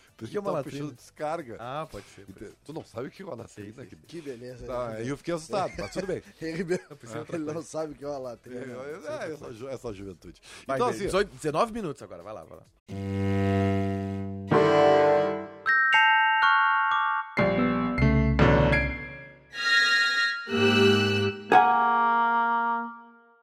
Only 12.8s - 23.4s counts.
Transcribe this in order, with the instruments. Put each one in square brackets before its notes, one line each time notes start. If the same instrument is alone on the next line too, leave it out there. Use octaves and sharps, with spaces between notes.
[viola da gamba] G2
[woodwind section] D3 [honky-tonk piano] D#3 G3 C6 [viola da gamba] E4
[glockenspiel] E6 G6 A#6
A5 G6 C7 C#7 F7
C#6 F6 F#6
D6
[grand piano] A#1 G3 C7
[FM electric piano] B3 E6
[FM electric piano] C2 C#3 [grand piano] A3 C7
[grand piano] A1 B2 D3
G#6 C7 D7
[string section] D#6 F6 G#6 A#6 B6
G#2 A#3 G4 E6 F#6
[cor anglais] A#3 [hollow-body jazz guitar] G#4 F#5 G#5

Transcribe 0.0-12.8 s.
Por que é uma tava latrina? puxando descarga. Ah, pode ser. Entendeu? Tu não sabe o que é uma latrina? Que... Que beleza. Tá, aí eu fiquei assustado, mas tudo bem. Ei, Ribeiro, ele não sabe o que é uma É, latrina. é, essa, ju- essa juventude. Vai, então, assim, 18, 19 minutos agora, vai lá, vai lá.